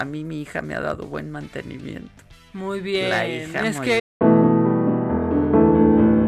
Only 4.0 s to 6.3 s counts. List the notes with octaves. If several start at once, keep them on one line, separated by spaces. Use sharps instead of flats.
B2 E3 A3
B2
G3
B2
E1
D3
D2 E3 A3
D2
A1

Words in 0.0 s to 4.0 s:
a mí mi hija me ha dado buen mantenimiento. Muy bien. La hija, es muy que